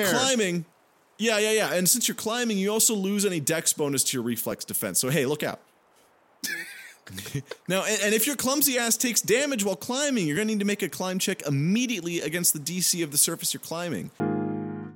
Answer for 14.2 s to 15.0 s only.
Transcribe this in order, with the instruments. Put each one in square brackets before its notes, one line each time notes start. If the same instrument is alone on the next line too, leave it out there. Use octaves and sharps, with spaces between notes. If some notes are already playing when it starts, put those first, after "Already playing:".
Already playing: [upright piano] G#2 D#3 A#3 F4 G#4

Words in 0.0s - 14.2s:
you're climbing, yeah, yeah, yeah. And since you're climbing, you also lose any dex bonus to your reflex defense. So hey, look out. Now, and, and if your clumsy ass takes damage while climbing, you're gonna need to make a climb check immediately against the DC of the surface you're climbing.